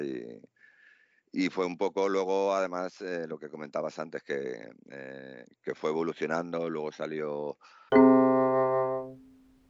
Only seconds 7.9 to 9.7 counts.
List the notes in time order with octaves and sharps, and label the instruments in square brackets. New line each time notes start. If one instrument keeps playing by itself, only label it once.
[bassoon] C3 [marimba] C4 G#4